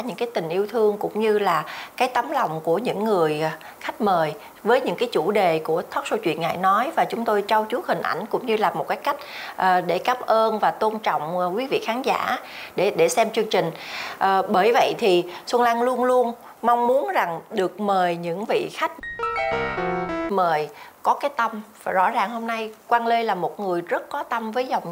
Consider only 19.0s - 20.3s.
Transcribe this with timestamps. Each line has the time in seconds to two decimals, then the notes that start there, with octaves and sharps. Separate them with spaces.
19.03 A#6
19.19 A#4 E6
19.36 E5 G5 C#7
19.51 C2 A#4
19.77 F3 F#4
20.09 E4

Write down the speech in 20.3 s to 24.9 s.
mời có cái tâm. Và rõ ràng hôm nay Quang Lê là một người rất có tâm với dòng